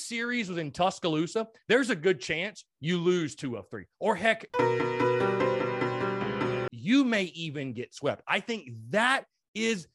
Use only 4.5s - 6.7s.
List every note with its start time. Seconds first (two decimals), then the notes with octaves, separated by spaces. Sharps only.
4.54 B4
4.59 B2 A#4
4.80 B2
4.99 B2 B4
5.20 G3
5.40 B2 C5
5.60 B2
5.81 B2
6.01 G3
6.21 C#2
6.41 B2